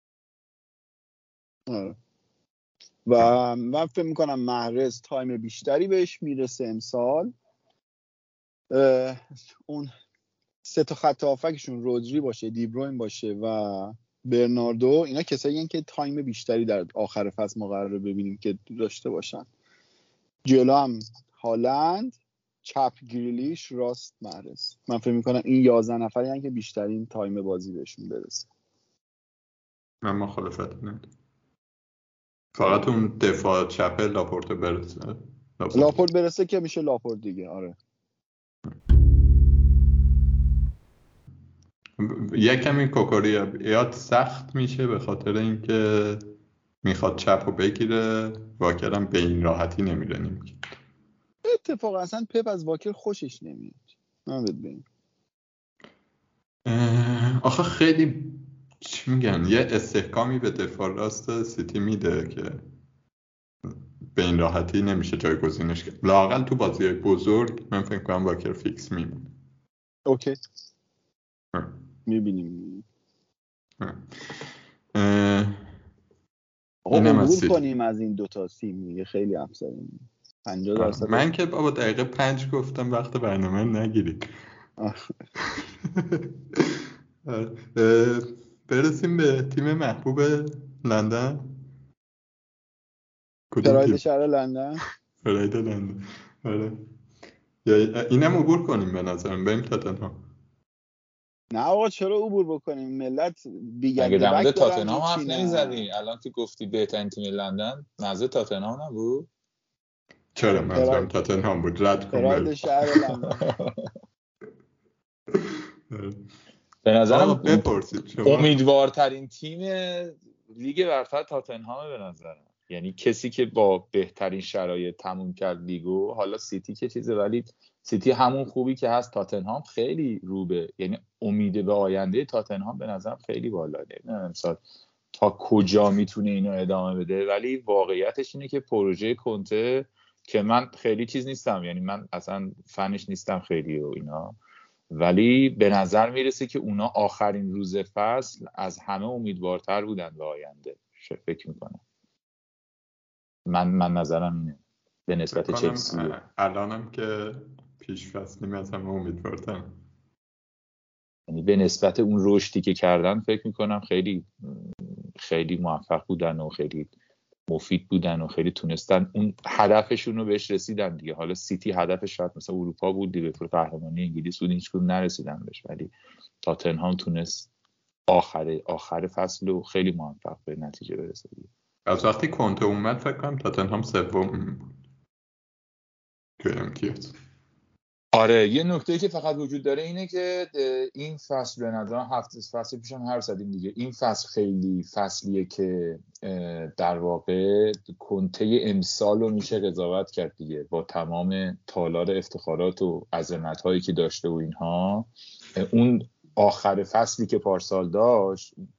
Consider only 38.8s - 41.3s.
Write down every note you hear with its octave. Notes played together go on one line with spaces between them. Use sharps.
G#1 C#2